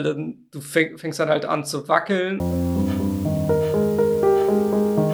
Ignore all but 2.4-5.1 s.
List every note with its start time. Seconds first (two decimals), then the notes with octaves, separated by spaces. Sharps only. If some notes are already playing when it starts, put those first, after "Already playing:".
Already playing: F2 C4
2.51 C4
2.76 G2
3.00 G2
3.25 D#3
3.49 A#4
3.74 G#3
3.98 A#4
4.23 G4
4.48 G#3
4.73 G#3
4.97 D#3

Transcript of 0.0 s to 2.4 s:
dann du fäng, fängst dann halt an zu wackeln